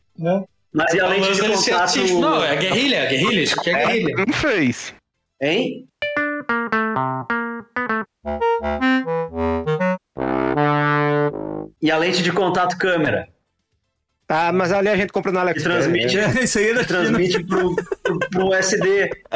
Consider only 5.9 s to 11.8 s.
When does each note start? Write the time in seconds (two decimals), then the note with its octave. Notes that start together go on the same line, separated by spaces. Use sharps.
6.02 D5
6.17 D4
6.49 A#3
6.72 A3
6.96 C3
7.30 A#3
7.76 B3
7.89 A3
8.26 D2
8.41 A#4
8.61 D2
8.81 C4
9.06 E3
9.31 E2
9.66 D#3
9.80 F#3
10.16 C2
10.55 D3
11.29 G#1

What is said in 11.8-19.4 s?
E a lente de contato câmera. Ah, mas ali a gente compra no Que AliExpress. transmite, É, isso aí é que transmite pro, pro, pro SD.